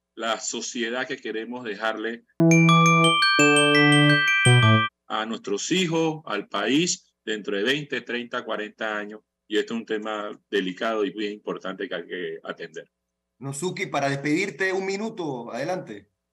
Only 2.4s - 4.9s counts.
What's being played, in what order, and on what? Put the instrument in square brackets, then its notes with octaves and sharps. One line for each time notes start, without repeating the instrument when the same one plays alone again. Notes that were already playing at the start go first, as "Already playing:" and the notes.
Already playing: [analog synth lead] E3
[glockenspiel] D7
D6
D7
G7
G6
[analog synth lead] D3 [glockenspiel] E7
[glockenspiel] G7
B6
G7
G6
D7
[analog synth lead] B2 [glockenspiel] G7
[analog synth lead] A2 [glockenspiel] D6